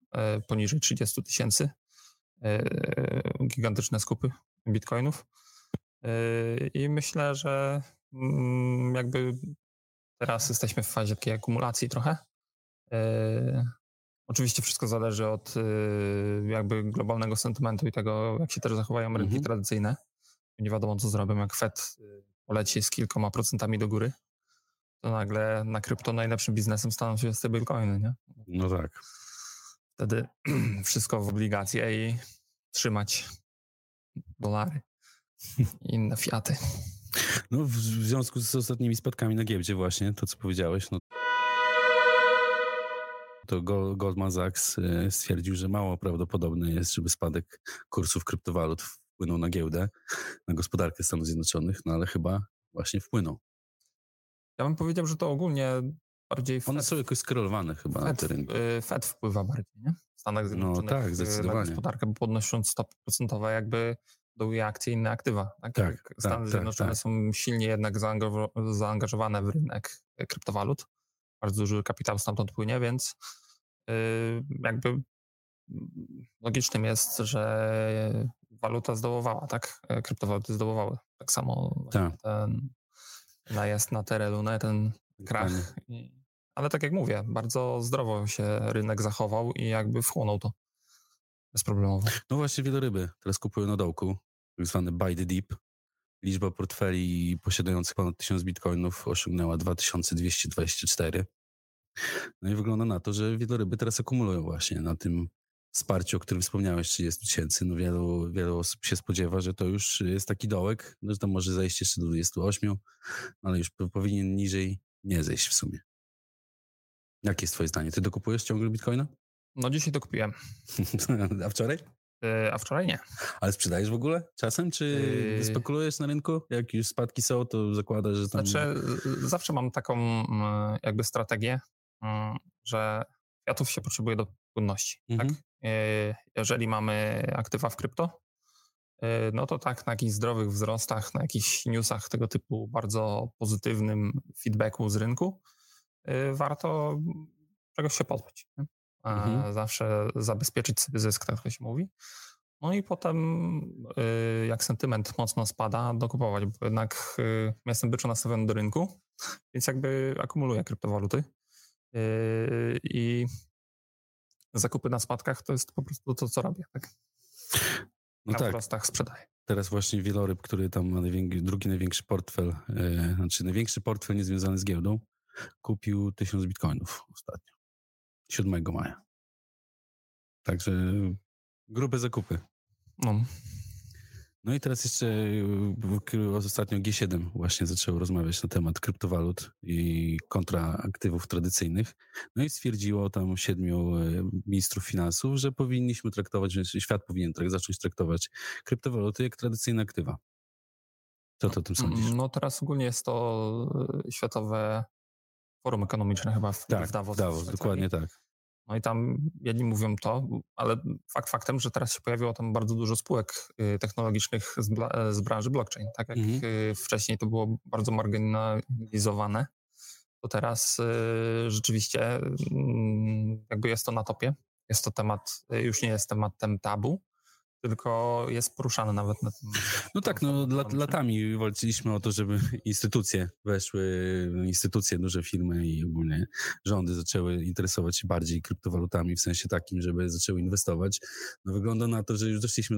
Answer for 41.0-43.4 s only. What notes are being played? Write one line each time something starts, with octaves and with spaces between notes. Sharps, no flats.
B4 D#5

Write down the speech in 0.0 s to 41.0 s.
e, poniżej 30 tysięcy, e, gigantyczne skupy bitcoinów i myślę, że mm, jakby teraz jesteśmy w fazie takiej akumulacji trochę. Oczywiście wszystko zależy od jakby globalnego sentymentu i tego, jak się też zachowają rynki mhm. tradycyjne nie wiadomo, co zrobią, jak Fed y, poleci z kilkoma procentami do góry, to nagle na krypto najlepszym biznesem staną się stablecoiny, nie? No tak. Wtedy wszystko w obligacje i trzymać dolary i inne fiaty. No, w związku z ostatnimi spadkami na giełdzie właśnie, to co powiedziałeś, no